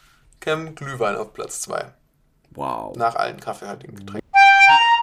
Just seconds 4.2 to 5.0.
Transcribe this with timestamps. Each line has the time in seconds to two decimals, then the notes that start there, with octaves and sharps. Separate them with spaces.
4.34 G5
4.68 A#5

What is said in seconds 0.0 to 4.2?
käme Glühwein auf Platz 2. Wow. Nach allen kaffeehaltigen Getränken.